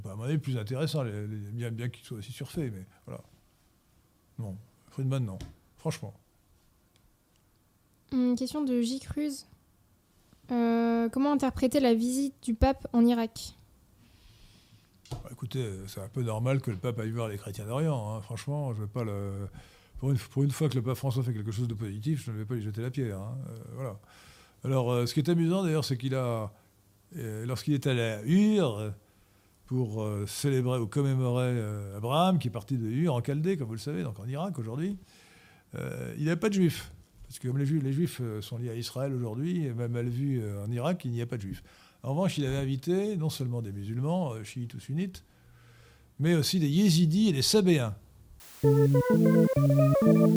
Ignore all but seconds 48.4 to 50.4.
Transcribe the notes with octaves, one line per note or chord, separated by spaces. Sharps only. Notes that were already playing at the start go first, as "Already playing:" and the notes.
C#3 A4
B4
E3 A3
C5
B4
C5
C#3 D5
D5
D#5
C#5
E3 A3 D5
D5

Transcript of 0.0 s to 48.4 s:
pas, à mon avis, plus intéressants, les, les, bien, bien qu'ils soient aussi surfaits, mais voilà. Non, Friedman, non. Franchement. Une question de J. Cruz. Euh, comment interpréter la visite du pape en Irak? Bah, Écoutez, c'est un peu normal que le pape aille voir les chrétiens d'Orient. Hein. Franchement, je vais pas le... pour, une, pour, une, fois que le pape François fait quelque chose de positif, je ne vais pas lui jeter la pierre. Hein. Euh, voilà. Alors, euh, ce qui est amusant d'ailleurs, c'est qu'il a, euh, lorsqu'il est allé à Ur pour euh, célébrer ou commémorer Abraham, qui est parti de Ur en Chaldée, comme vous le savez, donc en Irak aujourd'hui, il n'y avait pas de juifs. Parce que comme les juifs, les juifs sont liés à Israël aujourd'hui, et même mal vu en Irak, il n'y a pas de juifs. En revanche, il avait invité non seulement des musulmans, chiites ou sunnites, mais aussi des yézidis et des sabéens.